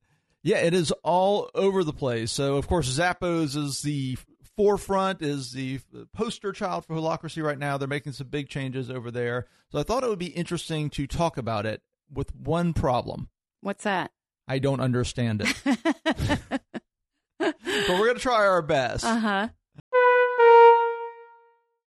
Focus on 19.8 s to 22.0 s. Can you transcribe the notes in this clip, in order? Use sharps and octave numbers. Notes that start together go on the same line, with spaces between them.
B4
A#4